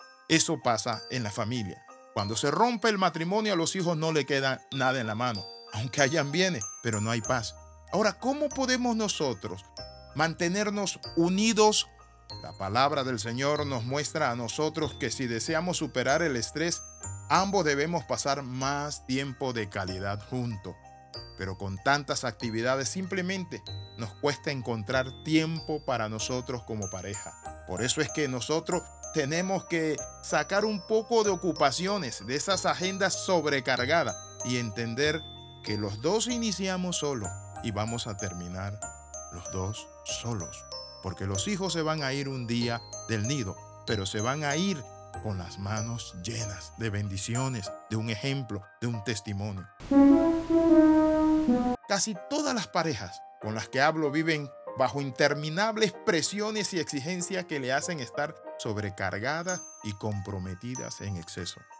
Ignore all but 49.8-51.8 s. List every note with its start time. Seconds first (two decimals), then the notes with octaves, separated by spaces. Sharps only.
49.91 C#4
50.10 E4
50.50 E4
50.69 D#4
51.48 B3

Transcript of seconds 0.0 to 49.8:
Eso pasa en la familia. Cuando se rompe el matrimonio, a los hijos no le queda nada en la mano, aunque hayan bienes, pero no hay paz. Ahora, ¿cómo podemos nosotros mantenernos unidos? La palabra del Señor nos muestra a nosotros que si deseamos superar el estrés, ambos debemos pasar más tiempo de calidad juntos. Pero con tantas actividades simplemente nos cuesta encontrar tiempo para nosotros como pareja. Por eso es que nosotros tenemos que sacar un poco de ocupaciones de esas agendas sobrecargadas y entender que los dos iniciamos solos y vamos a terminar los dos solos. Porque los hijos se van a ir un día del nido, pero se van a ir con las manos llenas de bendiciones, de un ejemplo, de un testimonio.